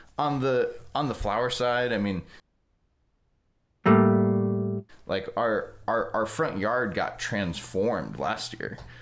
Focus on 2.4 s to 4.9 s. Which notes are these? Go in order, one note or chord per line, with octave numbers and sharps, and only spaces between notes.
A2 G3 A3 A#3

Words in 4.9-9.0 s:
like our our our front yard got transformed last year.